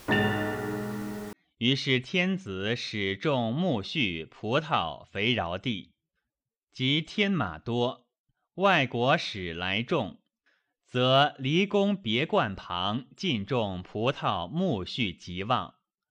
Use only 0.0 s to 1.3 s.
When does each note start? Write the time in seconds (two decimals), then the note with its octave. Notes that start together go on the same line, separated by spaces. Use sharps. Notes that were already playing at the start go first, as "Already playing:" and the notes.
0.08 B1 G#2 A6 F7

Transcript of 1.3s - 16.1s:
于是天子始种木畜、葡萄，肥饶地，及天马多，外国使来种。则离宫别观旁尽种葡萄木畜极旺，